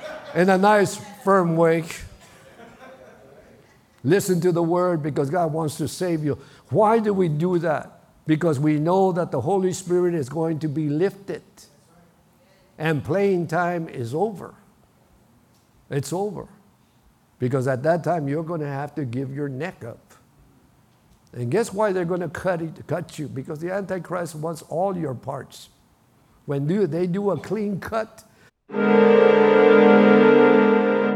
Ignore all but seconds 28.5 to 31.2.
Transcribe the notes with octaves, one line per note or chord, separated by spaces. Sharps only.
D3 G#3 B3 D4 A#4 C5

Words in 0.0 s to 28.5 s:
in a nice, firm way. Listen to the word because God wants to save you. Why do we do that? Because we know that the Holy Spirit is going to be lifted and playing time is over. It's over. Because at that time, you're going to have to give your neck up. And guess why they're going to cut, it, cut you? Because the Antichrist wants all your parts. When they do a clean cut